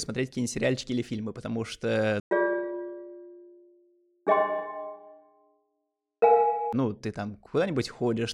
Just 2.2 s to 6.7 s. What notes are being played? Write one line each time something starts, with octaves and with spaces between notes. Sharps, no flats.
F4 G#4 D5
D4 G#4 D#5 G5 C6
A#4 F5 G#5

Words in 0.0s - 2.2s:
смотреть какие-нибудь сериальчики или фильмы, потому что,